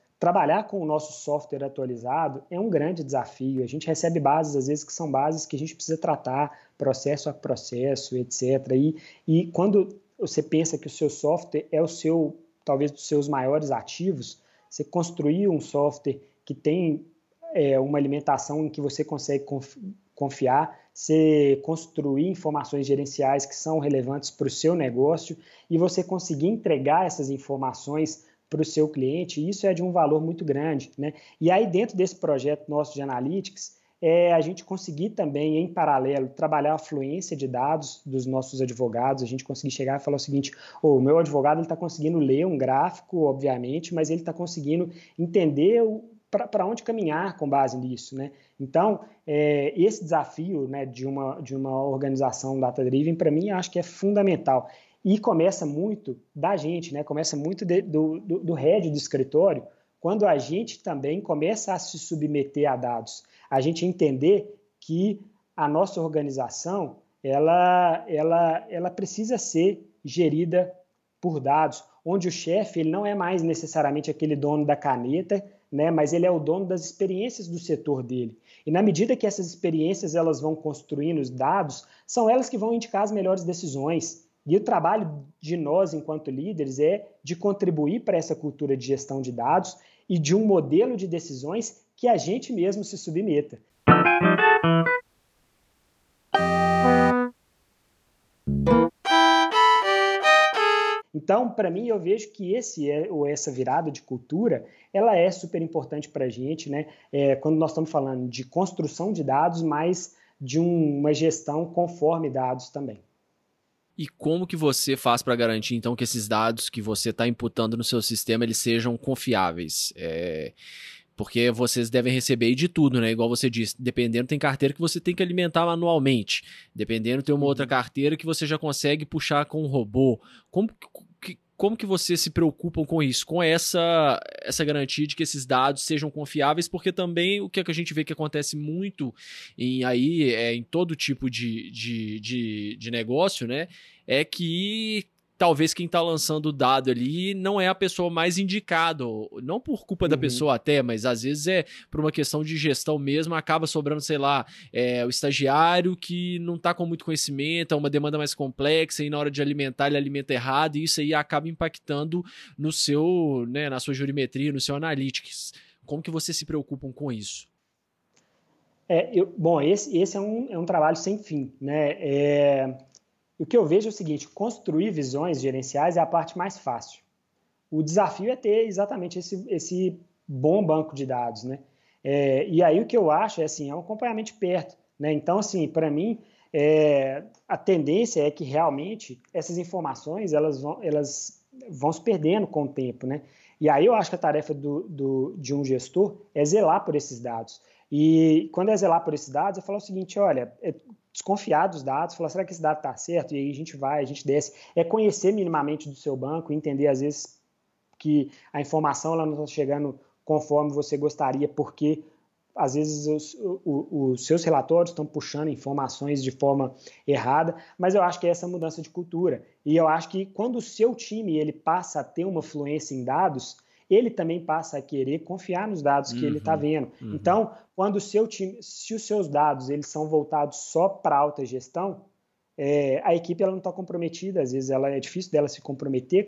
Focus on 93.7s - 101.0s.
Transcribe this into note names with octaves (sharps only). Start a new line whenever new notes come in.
D3 F3 B3 D#4 E6
F4 G5 G#5
F3 G3 D#4
F#4 G#4 A4 A5
E3
B4
F2 G4 D#5 G5
B3
C#2
E3 A#3
E4 G5
A4 B5
G4 D5
D#5 G5
G#4 A4